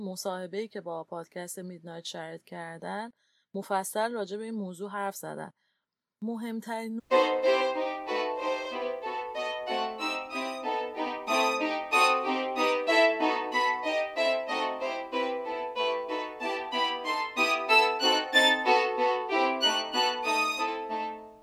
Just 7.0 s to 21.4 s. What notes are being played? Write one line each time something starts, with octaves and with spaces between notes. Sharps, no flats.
B3 D#4 F#4 A4 C5
C4 E4 G4 C5
D#4 G4
A3 D#4 F#4 A4 B4
A3 D#4 G4 C5
B3 E4 G4
B3 F#4 A4
B3 F#4 A4 D#5
A3 C4 F#4 A4 F#5
C4 D#4 G4 E6
C4 E4 G4 D#6
B3 D#4 A4
B3 D#4 G4
A3 C4 E4 A4 D#6
D#4 G4
C4 F#4 A4 D#6
C4 D#4 G4
B3 D#4 G4 D#6
A3 E4 A4 E5
B3 D#4 F#4 A4
B3 F#4 A4 B5
D#4 G4 D#5
C4 E4 A4 E5
A3 C4 D#4 F#4 A4 D#5
C4 E4 G4 C5
C4 E4 G4 B4
B3 E4 A4
A3 E4 G4 B4
D#4 F#4 A4 B4
B3 E4 G4 A5
B3 E4 G4 B5
D#4 A4 C6
B3 E4 G4 D#6
B3 E4 A4 E6
C4 D#4 F#4 A4 F#6
C4 D#4 A4 A6
B3 F#4 A4
B3 F#4 A4
C4 E4 G4
A3 D#4 G4 F#6
B3 F#4 A4 F#6
A3 D#4 A4 D#6
C4 E4 A4
A3 D#4 A4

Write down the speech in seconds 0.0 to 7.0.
مصاحبه‌ای که با پادکست میدنایت شرط کردن مفصل راجع به این موضوع حرف زدن. مهمترین